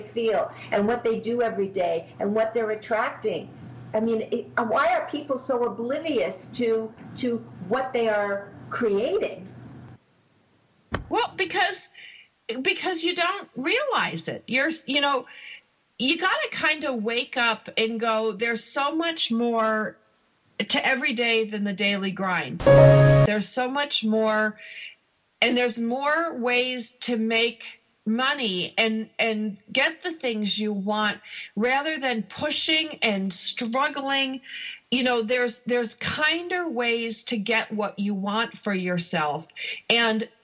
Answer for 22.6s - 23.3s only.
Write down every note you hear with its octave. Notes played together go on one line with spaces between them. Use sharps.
C#3 C#5
D#5